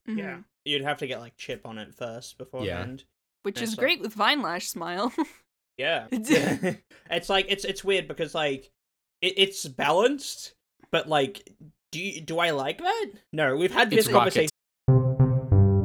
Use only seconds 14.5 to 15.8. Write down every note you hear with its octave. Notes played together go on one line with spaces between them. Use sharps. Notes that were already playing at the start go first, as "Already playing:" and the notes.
C3
C3
G2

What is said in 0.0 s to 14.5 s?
Mhm. Yeah. You'd have to get like chip on it first beforehand. Which is so- great with Vine Lash Smile. Yeah. it's like it's it's weird because like it, it's balanced, but like do you, do I like that? No, we've had this It's rocket conversation.